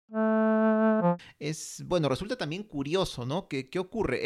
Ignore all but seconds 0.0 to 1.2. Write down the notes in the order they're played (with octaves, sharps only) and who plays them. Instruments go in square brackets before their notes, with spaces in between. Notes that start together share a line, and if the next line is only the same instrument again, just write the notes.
[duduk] A3
F3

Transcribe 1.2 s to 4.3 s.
es, bueno, resulta también curioso, ¿no? Que, ¿Qué ocurre?